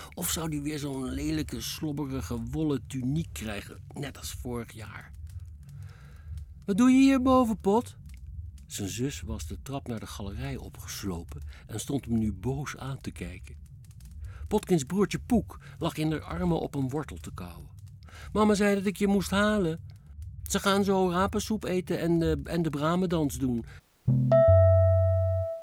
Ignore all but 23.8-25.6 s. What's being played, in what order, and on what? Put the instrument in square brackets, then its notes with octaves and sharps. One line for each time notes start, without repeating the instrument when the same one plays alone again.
[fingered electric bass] C3 G#3 B3
[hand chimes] E5
[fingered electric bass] F#2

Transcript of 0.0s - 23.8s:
Of zou hij weer zo'n lelijke, slobberige wollen tuniek krijgen, net als vorig jaar? Wat doe je hier boven, Pot? Zijn zus was de trap naar de galerij opgeslopen en stond hem nu boos aan te kijken. Potkins broertje Poek lag in haar armen op een wortel te kauwen. Mama zei dat ik je moest halen. Ze gaan zo rapensoep eten en de, en de bramendans doen.